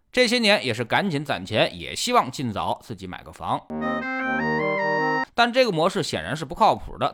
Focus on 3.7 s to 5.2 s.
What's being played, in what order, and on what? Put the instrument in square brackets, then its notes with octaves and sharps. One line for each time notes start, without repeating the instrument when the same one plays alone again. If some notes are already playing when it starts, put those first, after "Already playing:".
Already playing: [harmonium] D#2
[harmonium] C4 [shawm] D#5
[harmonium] C4 [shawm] C5
[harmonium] D#2 [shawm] G5
[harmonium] D#3 [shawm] A#5
[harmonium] G3 [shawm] C6
[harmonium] D#3 [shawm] A#5
[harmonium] C4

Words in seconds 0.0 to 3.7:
这些年也是赶紧攒钱，也希望尽早自己买个房。